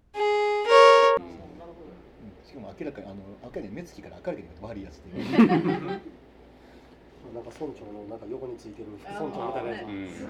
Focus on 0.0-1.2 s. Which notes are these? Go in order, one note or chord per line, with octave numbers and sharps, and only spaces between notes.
G#4
A#4 C#5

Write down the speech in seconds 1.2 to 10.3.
なるほうん。しかも明らかにあの明らかに目つきから明らかに悪いやつっていうなんか村長のなんか横についてるど村長みたいなやつ、うん。